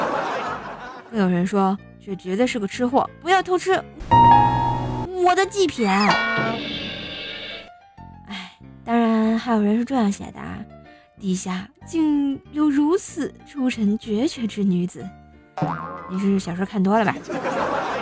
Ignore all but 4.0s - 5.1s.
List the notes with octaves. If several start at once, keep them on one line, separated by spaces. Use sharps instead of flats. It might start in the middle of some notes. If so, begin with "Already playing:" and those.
B1 A#5
A#5
G#5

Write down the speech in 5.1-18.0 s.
我的祭品。哎，当然还有人是这样写的啊，地下竟有如此出尘决绝之女子。你是小说看多了吧？